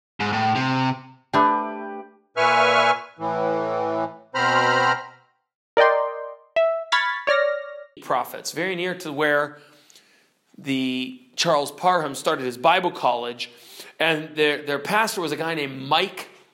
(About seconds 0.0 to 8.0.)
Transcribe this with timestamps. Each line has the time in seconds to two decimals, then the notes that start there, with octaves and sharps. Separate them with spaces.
0.20 G#2
0.33 A2
0.55 C3
1.33 A3 D4 G4 B4
2.37 A#2 B4 E5 G#5 C#6 F6
3.19 A2 E3
4.35 B2 C4 C5 A#5 B5 F6
5.77 A#4 D5 D#5 G5 C6
6.56 E5
6.92 B5 C#6 F6 G#6 A6 B6
7.27 C#5 D5 F6 A#6